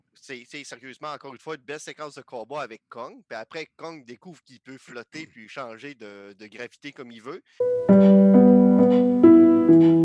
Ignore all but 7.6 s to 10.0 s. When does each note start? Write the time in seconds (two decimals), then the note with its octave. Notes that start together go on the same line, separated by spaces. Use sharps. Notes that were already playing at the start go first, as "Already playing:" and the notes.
Already playing: B4
7.89 G3
8.34 B3
8.79 B3
9.23 E4
9.68 E3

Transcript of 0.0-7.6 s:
C'est c'est sérieusement, encore une fois, une belle séquence de combat avec Kong. Puis après, Kong découvre qu'il peut flotter puis changer de, de gravité comme il veut.